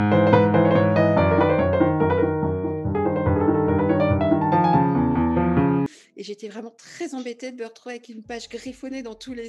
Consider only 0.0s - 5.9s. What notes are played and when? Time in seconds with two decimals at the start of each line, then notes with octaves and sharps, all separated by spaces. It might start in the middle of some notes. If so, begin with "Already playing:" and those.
Already playing: G#2
0.12 E3 C5
0.27 C5
0.32 G#2 B4
0.54 E3 C5
0.65 C#5
0.71 C5
0.75 G#2 C#5
0.96 E3 D#5
1.17 F#2 D5
1.31 A#4
1.38 D#3 B4
1.49 C5
1.59 F#2 C#5
1.73 C5
1.80 D#3
2.00 F#2 A#4
2.10 B4
2.17 D#3 A#4
2.43 F#2
2.64 D#3
2.85 G2
2.95 G#4
3.05 D#3 C5
3.16 C5
3.26 G2 B4
3.36 G#4
3.40 A4
3.48 D#3
3.54 A4
3.68 G2 A#4
3.79 B4
3.89 D#3 C#5
4.00 D5
4.10 G2
4.21 E5
4.31 D#3
4.41 A5
4.52 F3 A5
4.64 G#5
4.73 C#3 A5
4.95 E2
5.15 E2
5.36 F3
5.57 C#3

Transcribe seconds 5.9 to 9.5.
Et j'étais vraiment très embêtée de me retrouver avec une page griffonnée dans tous les